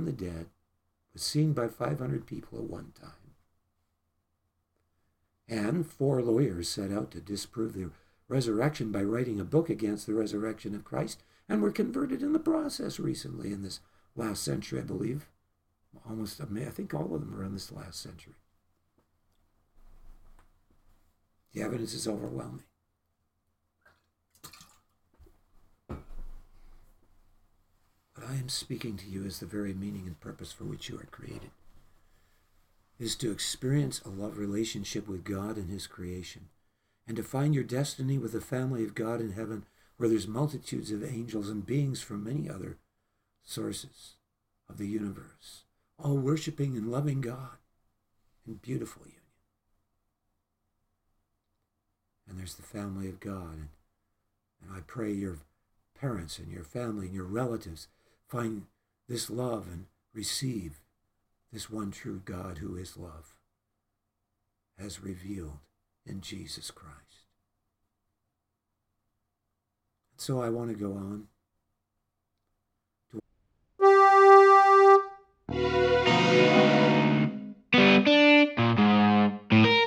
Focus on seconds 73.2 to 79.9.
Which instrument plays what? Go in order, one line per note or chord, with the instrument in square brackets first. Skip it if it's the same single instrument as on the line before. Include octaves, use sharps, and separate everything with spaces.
[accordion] G4
[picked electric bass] D#1 [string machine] F#4 B4 F5
[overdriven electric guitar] D2 D#4 [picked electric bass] B2 F3
[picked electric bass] G#3 C4
[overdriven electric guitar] G3 B3
D4
A#2
G#2
A2
A#4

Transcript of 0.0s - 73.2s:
the dead, was seen by 500 people at one time. And four lawyers set out to disprove the resurrection by writing a book against the resurrection of Christ, and were converted in the process recently in this last century, I believe. Almost, I think all of them are in this last century. The evidence is overwhelming. I am speaking to you as the very meaning and purpose for which you are created is to experience a love relationship with God and His creation, and to find your destiny with the family of God in heaven, where there's multitudes of angels and beings from many other sources of the universe, all worshiping and loving God in beautiful union. And there's the family of God, and, and I pray your parents and your family and your relatives find this love and receive this one true God who is love as revealed in Jesus Christ. And So I want to go on to